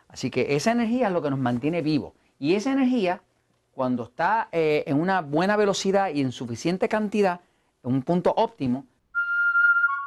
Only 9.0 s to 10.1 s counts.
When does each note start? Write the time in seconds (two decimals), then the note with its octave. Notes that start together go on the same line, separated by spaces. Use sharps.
9.15 F6
9.88 C#6